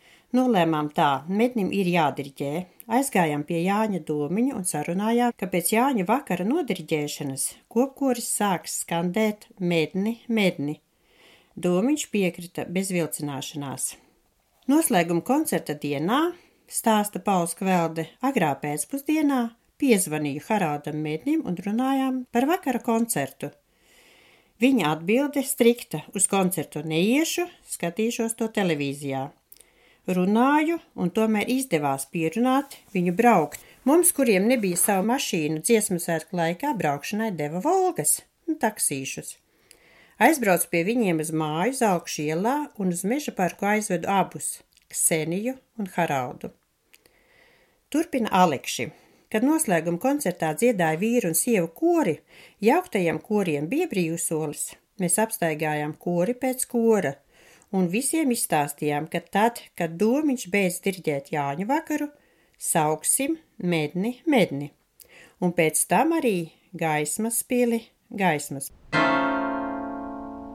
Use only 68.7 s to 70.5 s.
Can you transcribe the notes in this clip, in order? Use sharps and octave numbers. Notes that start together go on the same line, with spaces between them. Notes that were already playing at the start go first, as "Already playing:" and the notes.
A3 C#4 D#4 F4 C5 E5